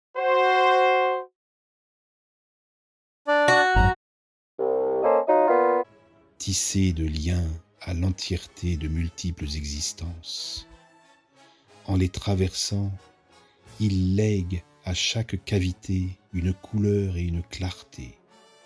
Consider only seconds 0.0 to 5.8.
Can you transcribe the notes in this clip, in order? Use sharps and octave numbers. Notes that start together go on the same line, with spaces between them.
F#4 C5
D4 D5
F#4
G#1 F#2 A#5
C2
A#3 C#4 A4 C5 D#5
F#3 D#4 F4 D#5
A#2 B3 F4